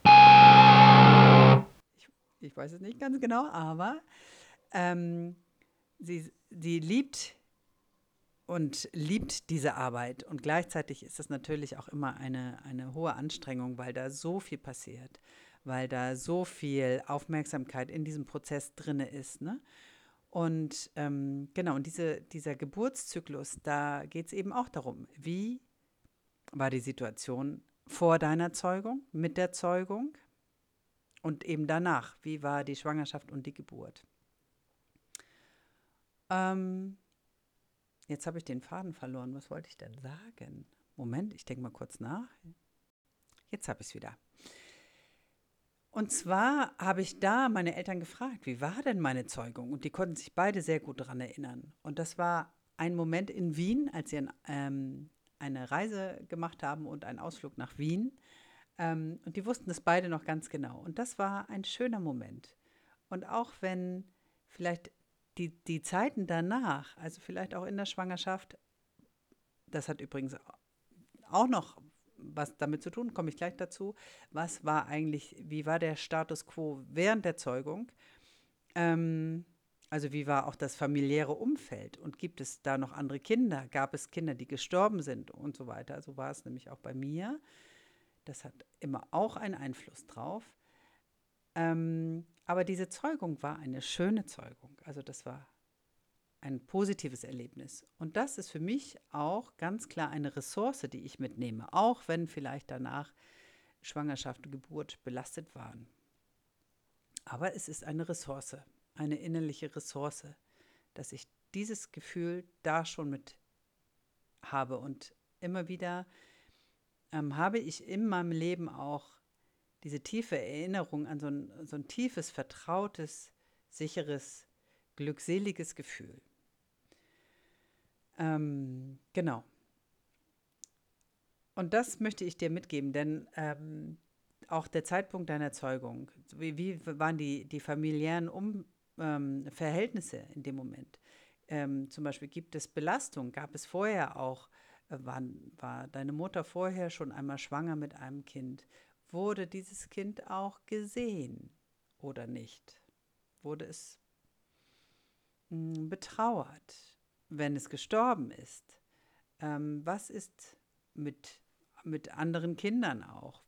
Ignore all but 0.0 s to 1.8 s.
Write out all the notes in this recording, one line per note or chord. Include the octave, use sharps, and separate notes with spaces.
C2 G#5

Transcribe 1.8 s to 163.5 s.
Ich, ich weiß es nicht ganz genau, aber ähm, sie, sie liebt und liebt diese Arbeit. Und gleichzeitig ist es natürlich auch immer eine, eine hohe Anstrengung, weil da so viel passiert, weil da so viel Aufmerksamkeit in diesem Prozess drin ist. Ne? Und ähm, genau, und diese, dieser Geburtszyklus, da geht es eben auch darum, wie war die Situation vor deiner Zeugung, mit der Zeugung und eben danach, wie war die Schwangerschaft und die Geburt. Ähm, Jetzt habe ich den Faden verloren. Was wollte ich denn sagen? Moment, ich denke mal kurz nach. Jetzt habe ich es wieder. Und zwar habe ich da meine Eltern gefragt, wie war denn meine Zeugung? Und die konnten sich beide sehr gut daran erinnern. Und das war ein Moment in Wien, als sie ein, ähm, eine Reise gemacht haben und einen Ausflug nach Wien. Ähm, und die wussten es beide noch ganz genau. Und das war ein schöner Moment. Und auch wenn vielleicht die, die Zeiten danach, also vielleicht auch in der Schwangerschaft, das hat übrigens auch noch was damit zu tun, komme ich gleich dazu. Was war eigentlich, wie war der Status quo während der Zeugung? Ähm, also wie war auch das familiäre Umfeld und gibt es da noch andere Kinder? Gab es Kinder, die gestorben sind und so weiter? So war es nämlich auch bei mir. Das hat immer auch einen Einfluss drauf. Ähm, aber diese Zeugung war eine schöne Zeugung. Also das war ein positives Erlebnis. Und das ist für mich auch ganz klar eine Ressource, die ich mitnehme, auch wenn vielleicht danach Schwangerschaft und Geburt belastet waren. Aber es ist eine Ressource, eine innerliche Ressource, dass ich dieses Gefühl da schon mit habe. Und immer wieder ähm, habe ich in meinem Leben auch diese tiefe Erinnerung an so ein, so ein tiefes, vertrautes, sicheres, glückseliges Gefühl. Ähm, genau. Und das möchte ich dir mitgeben, denn ähm, auch der Zeitpunkt deiner Zeugung, wie, wie waren die, die familiären um, ähm, Verhältnisse in dem Moment? Ähm, zum Beispiel gibt es Belastung, gab es vorher auch, äh, war, war deine Mutter vorher schon einmal schwanger mit einem Kind? Wurde dieses Kind auch gesehen oder nicht? Wurde es hm, betrauert, wenn es gestorben ist? Ähm, was ist mit, mit anderen Kindern auch?